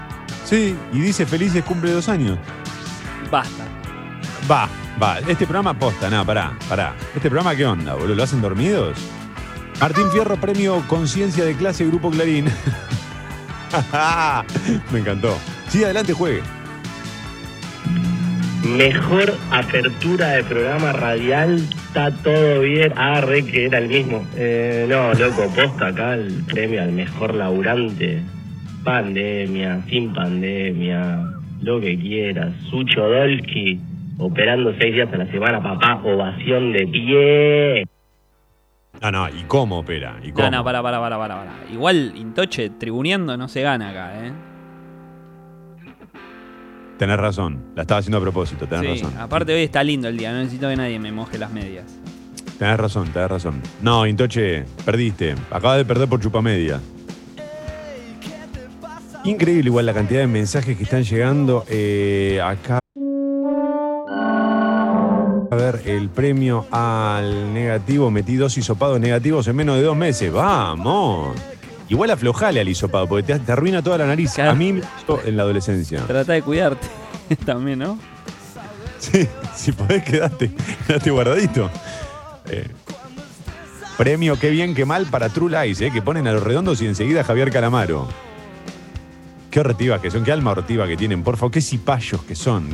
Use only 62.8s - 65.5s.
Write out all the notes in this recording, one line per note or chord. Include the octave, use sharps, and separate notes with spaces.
C#4
D4
G2 A3 C#4 F#6
A#1 G3 G#3 C5